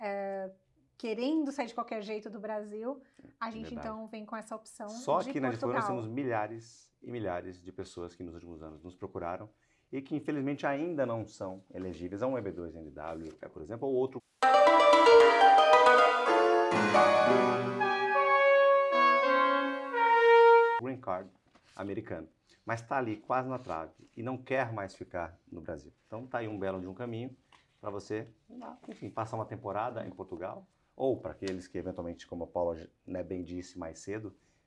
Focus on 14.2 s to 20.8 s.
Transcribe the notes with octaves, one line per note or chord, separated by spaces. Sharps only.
C4
D5
E4
D5
E4
A#4
C#3
G5
D#5
B4
B3
F5
F4 A4 C#5
A#1 G#2
D5 D#5 F#5 G#5 C#6
B2 G3
G4 G#5
C#5
B3 E4 C#5
C#4 C5
A#4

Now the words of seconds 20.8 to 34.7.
Green Card americano, mas está ali quase na trave e não quer mais ficar no Brasil. Então está aí um belo de um caminho para você, enfim, passar uma temporada em Portugal, ou para aqueles que eventualmente, como a Paula né, bem disse mais cedo,